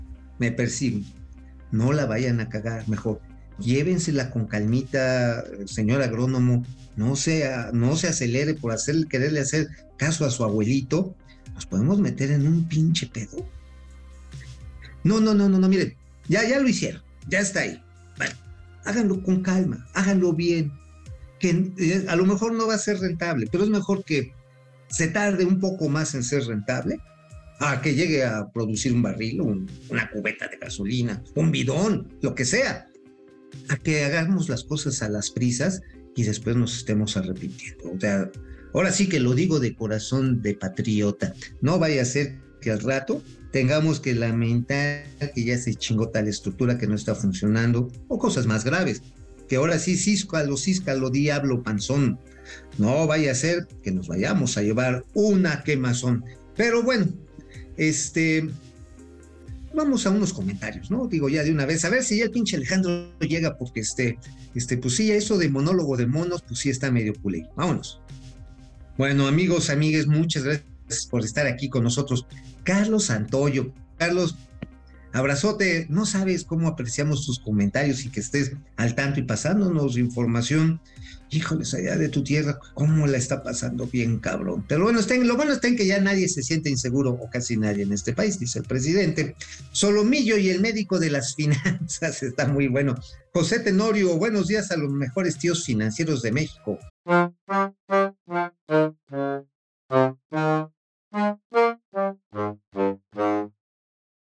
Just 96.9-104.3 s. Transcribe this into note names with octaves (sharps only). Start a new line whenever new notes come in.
F3
G3
G3
F3
D#3
C#3
C3
D#3
G#3
A#3
G3
G#2
G2
G#2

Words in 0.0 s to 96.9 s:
me persiguen, no la vayan a cagar, mejor, llévensela con calmita, señor agrónomo, no se, no se acelere por hacer, quererle hacer caso a su abuelito, nos podemos meter en un pinche pedo. No, no, no, no, no, miren, ya, ya lo hicieron, ya está ahí. Bueno, háganlo con calma, háganlo bien, que eh, a lo mejor no va a ser rentable, pero es mejor que se tarde un poco más en ser rentable a que llegue a producir un barril, una cubeta de gasolina, un bidón, lo que sea, a que hagamos las cosas a las prisas y después nos estemos arrepintiendo. O sea, ahora sí que lo digo de corazón de patriota, no vaya a ser que al rato tengamos que lamentar que ya se chingó tal estructura que no está funcionando o cosas más graves que ahora sí, císcalo, císcalo, diablo, panzón. No vaya a ser que nos vayamos a llevar una quemazón. Pero bueno, este, vamos a unos comentarios, ¿no? Digo ya de una vez, a ver si ya el pinche Alejandro llega, porque este, este, pues sí, eso de monólogo de monos, pues sí está medio culé. Vámonos. Bueno, amigos, amigues, muchas gracias por estar aquí con nosotros. Carlos Santoyo. Carlos, Abrazote, no sabes cómo apreciamos tus comentarios y que estés al tanto y pasándonos información. Híjoles, allá de tu tierra, cómo la está pasando bien, cabrón. Pero bueno, lo bueno está en que ya nadie se siente inseguro, o casi nadie en este país, dice el presidente. Solomillo y el médico de las finanzas, está muy bueno. José Tenorio, buenos días a los mejores tíos financieros de México.